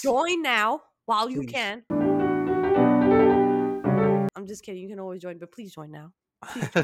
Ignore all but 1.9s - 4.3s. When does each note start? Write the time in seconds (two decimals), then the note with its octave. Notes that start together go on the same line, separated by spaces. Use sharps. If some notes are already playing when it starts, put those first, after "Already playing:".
Already playing: A2 E3 B3 D4
2.01 G4
2.19 F#4
2.47 F#4
2.63 G4
2.74 B2 F#3 B3 D4 F#4
3.01 G4
3.11 A4
3.19 G4
3.30 G4
3.84 C#3 G3 C#4 F#4
3.97 A4
4.03 G4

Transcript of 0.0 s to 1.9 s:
Join now while you Please. can.